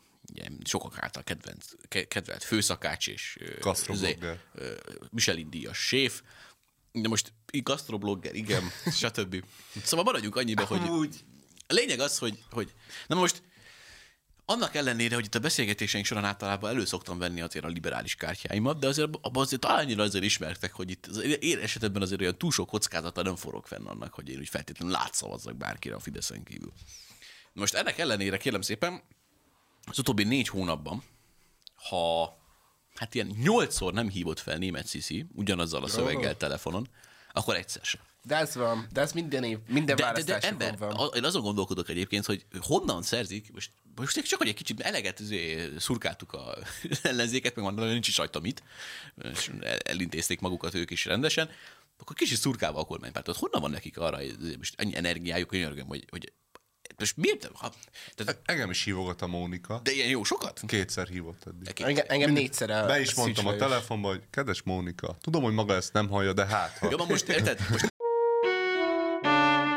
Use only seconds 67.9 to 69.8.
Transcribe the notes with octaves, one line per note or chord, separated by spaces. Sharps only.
A#4
F#4
E4
C#3 D4